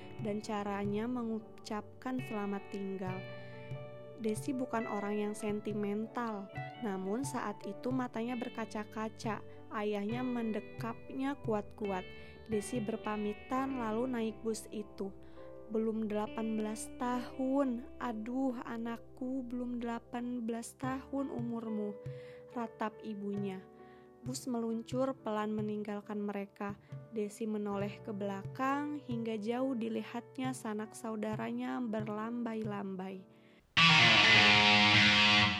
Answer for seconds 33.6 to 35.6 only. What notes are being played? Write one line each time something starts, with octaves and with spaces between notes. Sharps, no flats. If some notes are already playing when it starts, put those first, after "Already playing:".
E3
D#3
A#2
A2
G#2
A2
G#2
G#2